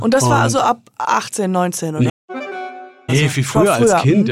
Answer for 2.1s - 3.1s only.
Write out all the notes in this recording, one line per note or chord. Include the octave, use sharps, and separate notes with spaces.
F#4
C4
D5
G4
F#4